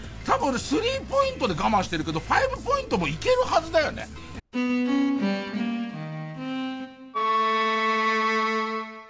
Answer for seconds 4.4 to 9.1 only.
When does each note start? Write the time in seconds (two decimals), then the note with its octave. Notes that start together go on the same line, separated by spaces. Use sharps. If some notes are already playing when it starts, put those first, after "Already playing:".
4.54 B3
4.86 C#4
5.19 G3
5.56 A#3
5.94 D#3
6.38 C4
7.16 A3 C#6